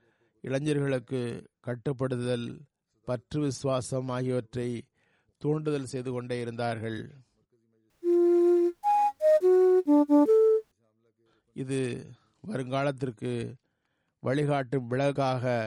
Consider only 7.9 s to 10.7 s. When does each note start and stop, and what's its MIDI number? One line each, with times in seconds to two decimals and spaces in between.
8.04 8.67 65
8.84 9.07 80
9.22 9.36 75
9.42 9.79 66
9.87 10.02 62
10.09 10.26 62
10.27 10.55 69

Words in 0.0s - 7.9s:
இளைஞர்களுக்கு கட்டுப்படுதல் பற்று விசுவாசம் ஆகியவற்றை தூண்டுதல் செய்து கொண்டே இருந்தார்கள்.